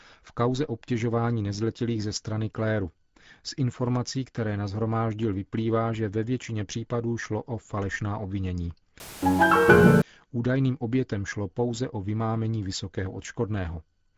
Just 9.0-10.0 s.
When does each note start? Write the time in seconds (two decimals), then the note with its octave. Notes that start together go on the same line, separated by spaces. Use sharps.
9.22 F#2 G#5
9.39 E4 G#5 G6
9.51 A#4 C#6 E6
9.68 F1 A#2 F4 G#4 F#6 D7
9.83 G1 A#2 A3 A4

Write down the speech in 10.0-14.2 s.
Údajným obětem šlo pouze o vymámení vysokého odškodného.